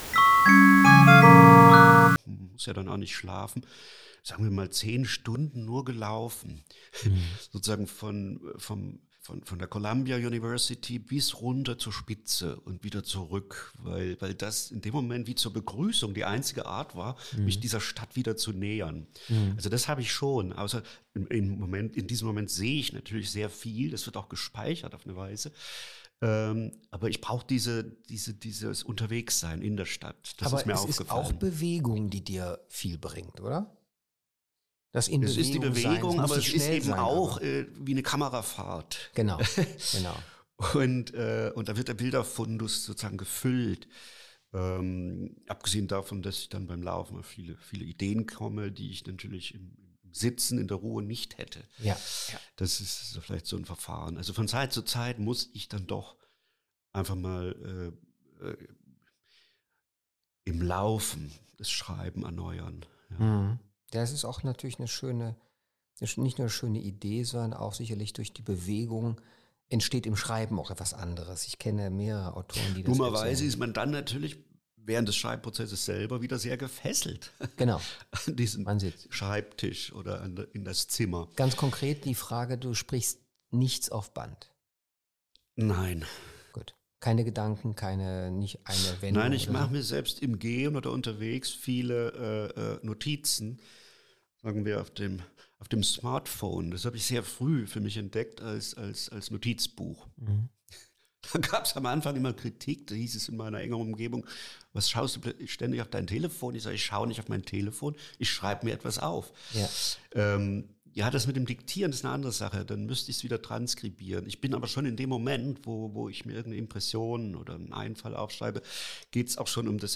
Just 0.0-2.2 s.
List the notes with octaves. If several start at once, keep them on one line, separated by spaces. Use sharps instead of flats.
C#6 E6 B6
G3 C#4 G#6 C#7
C#3 F3 G#5 D6 D#7
A4 F5 D#7
A#2 F3 A#3 C#4 B6
D6 E6 F#6